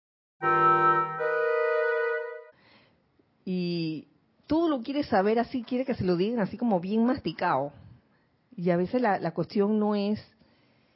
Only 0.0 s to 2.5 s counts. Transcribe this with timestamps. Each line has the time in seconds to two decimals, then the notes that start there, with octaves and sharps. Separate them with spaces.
0.42 G2 D#3 F4 G5 A#5 E6
1.20 A#4 B4 D#5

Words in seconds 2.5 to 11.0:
Y todo lo quiere saber así, quiere que se lo digan así como bien masticado. Y a veces la, la cuestión no es